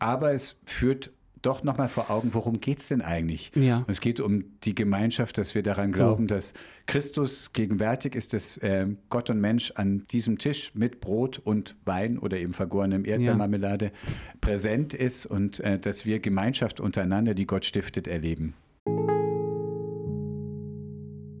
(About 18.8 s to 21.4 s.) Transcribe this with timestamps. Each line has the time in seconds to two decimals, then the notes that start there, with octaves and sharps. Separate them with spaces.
18.87 A2 E3 A3 C#4 E4 G#4
18.98 A4
19.08 G#4
20.05 F#2 D3 G#3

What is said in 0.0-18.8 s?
aber es führt doch nochmal vor Augen, worum geht es denn eigentlich? Ja. Und es geht um die Gemeinschaft, dass wir daran glauben, dass Christus gegenwärtig ist, dass äh, Gott und Mensch an diesem Tisch mit Brot und Wein oder eben vergorenem Erdbeermarmelade präsent ist und äh, dass wir Gemeinschaft untereinander, die Gott stiftet, erleben.